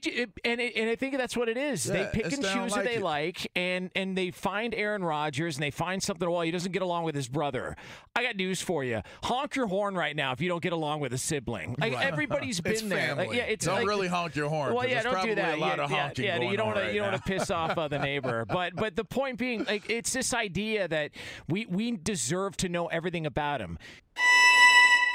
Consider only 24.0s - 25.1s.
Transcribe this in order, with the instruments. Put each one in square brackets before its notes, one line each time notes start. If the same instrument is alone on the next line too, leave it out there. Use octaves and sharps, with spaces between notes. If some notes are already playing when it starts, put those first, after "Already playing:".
[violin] B5 E7